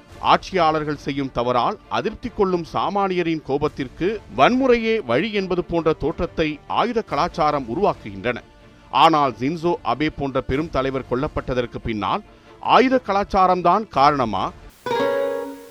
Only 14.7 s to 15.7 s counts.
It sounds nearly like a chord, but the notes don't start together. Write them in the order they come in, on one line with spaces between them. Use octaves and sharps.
B4 A#4 G#4 C#4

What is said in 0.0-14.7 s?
ஆட்சியாளர்கள் செய்யும் தவறால் அதிருப்தி கொள்ளும் சாமானியரின் கோபத்திற்கு வன்முறையே வழி என்பது போன்ற தோற்றத்தை ஆயுத கலாச்சாரம் உருவாக்குகின்றன. ஆனால் ஜின்சோ அபே போன்ற பெரும் தலைவர் கொல்லப்பட்டதற்கு பின்னால் ஆயுத கலாச்சாரம்தான் காரணமா?